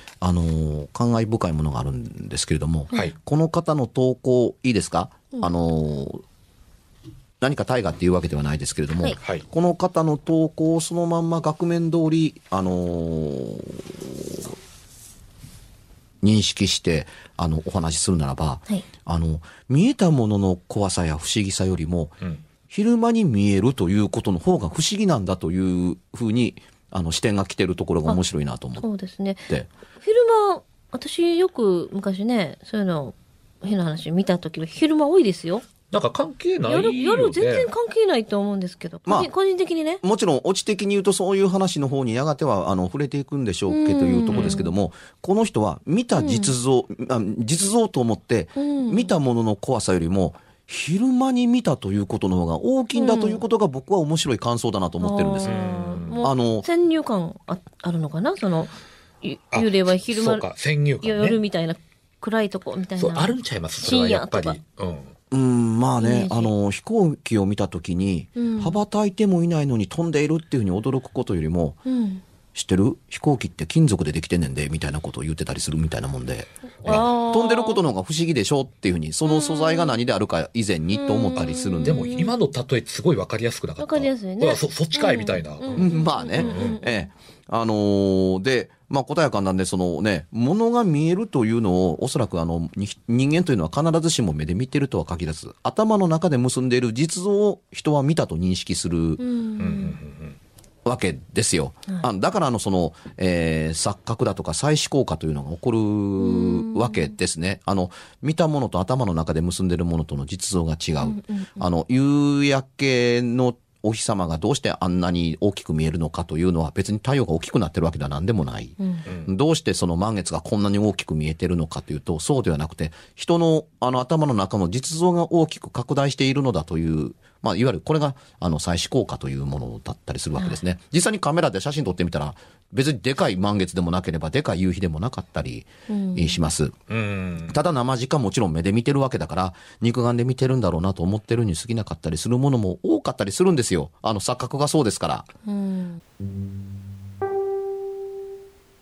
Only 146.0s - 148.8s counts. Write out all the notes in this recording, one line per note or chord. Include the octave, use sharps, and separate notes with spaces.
G2
G4